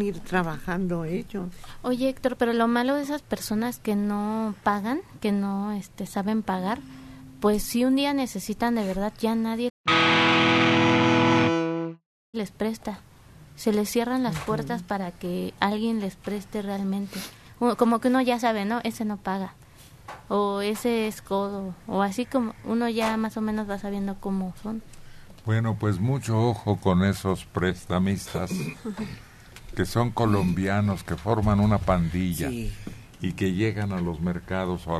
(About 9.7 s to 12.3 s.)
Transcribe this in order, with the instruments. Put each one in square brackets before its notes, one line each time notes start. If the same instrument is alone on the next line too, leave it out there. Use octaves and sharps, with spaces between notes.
[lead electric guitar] G#2 B2 [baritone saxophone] E3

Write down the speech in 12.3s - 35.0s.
les presta. Se les cierran las puertas para que alguien les preste realmente. Como que uno ya sabe, ¿no? Ese no paga. O ese es codo. O así como uno ya más o menos va sabiendo cómo son. Bueno, pues mucho ojo con esos prestamistas que son colombianos, que forman una pandilla Sí. y que llegan a los mercados o a